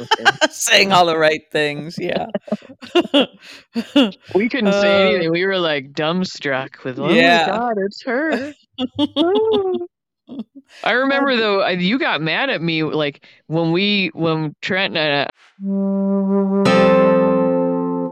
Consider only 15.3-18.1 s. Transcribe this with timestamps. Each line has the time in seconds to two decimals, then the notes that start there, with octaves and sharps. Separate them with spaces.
15.59 G3
16.65 F3 C4 A4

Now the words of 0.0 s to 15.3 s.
saying all the right things. Yeah. We couldn't say Uh, anything. We were like dumbstruck with, oh Yeah. my god, it's her. I remember though, I- you got mad at me like when we when Trent and